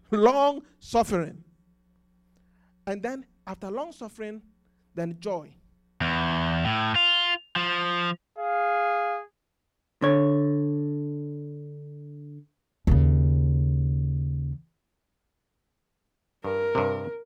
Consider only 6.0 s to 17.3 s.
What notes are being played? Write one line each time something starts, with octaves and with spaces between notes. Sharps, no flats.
E2
A2
F4
F3
G#4 F5
D3 C#5
D#2 C#3
G2 A#4
G2 C3